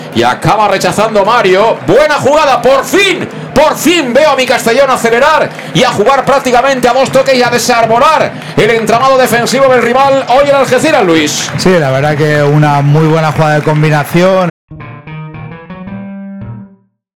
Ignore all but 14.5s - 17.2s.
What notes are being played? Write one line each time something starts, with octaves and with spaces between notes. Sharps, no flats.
D#3
A#2 D3
D#3
A#2 D#3
E3
F#3
A#2 G3
A#2